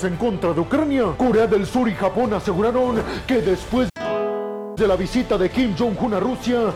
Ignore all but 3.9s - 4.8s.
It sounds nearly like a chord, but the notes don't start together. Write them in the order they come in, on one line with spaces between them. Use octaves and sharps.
E4 B3 G#3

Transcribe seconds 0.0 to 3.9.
en contra de Ucrania. Corea del Sur y Japón aseguraron que después